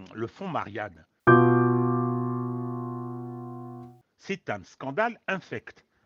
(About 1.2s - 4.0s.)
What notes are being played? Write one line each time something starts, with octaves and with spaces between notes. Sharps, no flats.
B2 F4 D6 G6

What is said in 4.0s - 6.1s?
C'est un scandale infect